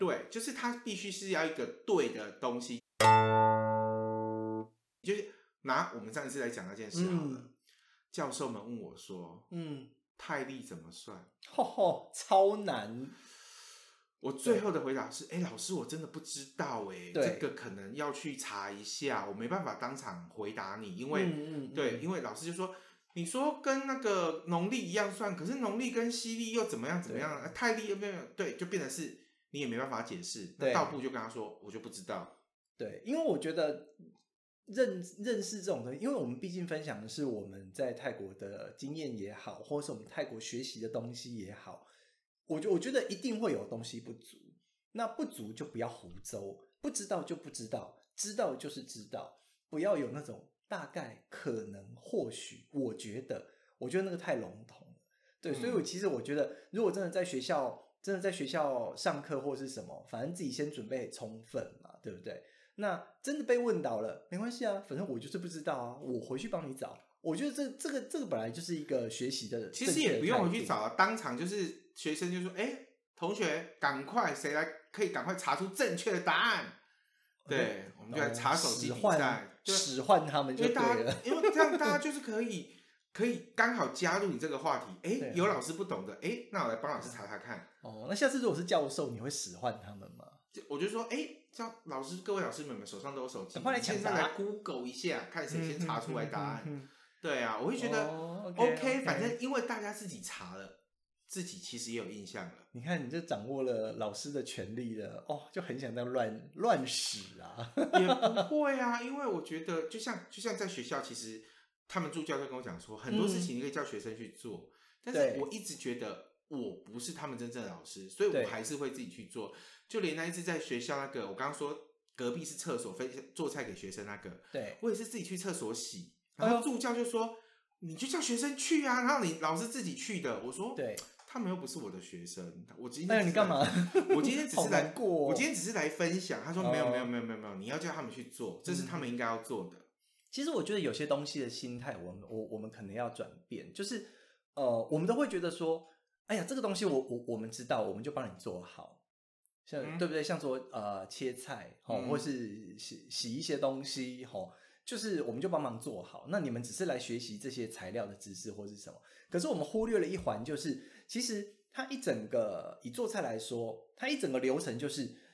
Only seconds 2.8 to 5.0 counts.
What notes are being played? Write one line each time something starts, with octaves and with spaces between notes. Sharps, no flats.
A2 A5